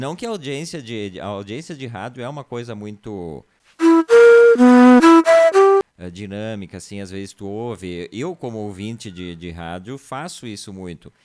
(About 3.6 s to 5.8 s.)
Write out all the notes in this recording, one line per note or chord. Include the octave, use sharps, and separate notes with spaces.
E4
A#4
B3
E4
E5
G4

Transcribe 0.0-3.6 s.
Não que a audiência de a audiência de rádio é uma coisa muito